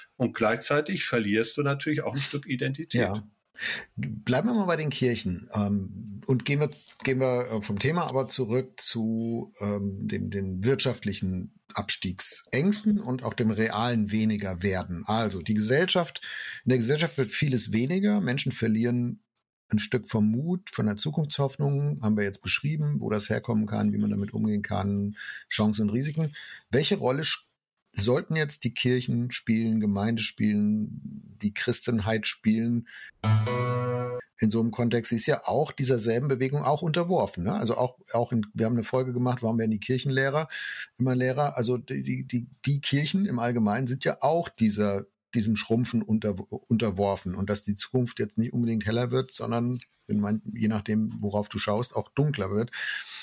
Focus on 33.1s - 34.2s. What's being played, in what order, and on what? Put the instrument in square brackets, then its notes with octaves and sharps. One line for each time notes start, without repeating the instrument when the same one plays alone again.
[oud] A2
B2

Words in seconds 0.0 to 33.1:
Und gleichzeitig verlierst du natürlich auch ein Stück Identität. Ja. Bleiben wir mal bei den Kirchen ähm, und gehen wir, gehen wir äh, vom Thema aber zurück zu ähm, dem, den wirtschaftlichen Abstiegsängsten und auch dem realen weniger werden. Also die Gesellschaft, in der Gesellschaft wird vieles weniger, Menschen verlieren ein Stück vom Mut, von der Zukunftshoffnung, haben wir jetzt beschrieben, wo das herkommen kann, wie man damit umgehen kann, Chancen und Risiken. Welche Rolle sollten jetzt die Kirchen spielen, Gemeinde spielen, die Christenheit spielen